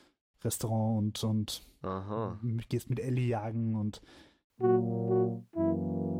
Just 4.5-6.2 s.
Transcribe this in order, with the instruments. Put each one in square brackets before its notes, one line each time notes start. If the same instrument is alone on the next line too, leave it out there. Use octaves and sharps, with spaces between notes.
[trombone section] A#2 F#3 A#3 F#4
F#4
F#2 E3 A#3 E4